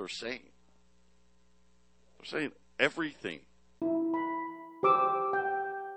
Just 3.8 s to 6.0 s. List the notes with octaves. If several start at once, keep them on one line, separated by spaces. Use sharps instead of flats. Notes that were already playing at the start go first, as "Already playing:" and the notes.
E4
B5
G4 C5 D6 E6
G5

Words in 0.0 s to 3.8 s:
they're saying. They're saying everything